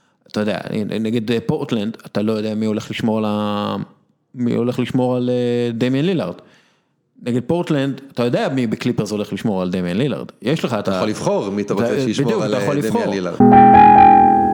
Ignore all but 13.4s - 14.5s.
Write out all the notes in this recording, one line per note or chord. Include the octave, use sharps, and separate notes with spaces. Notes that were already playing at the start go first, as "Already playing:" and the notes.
Already playing: B2 G#3 G5
G5
G#5
G5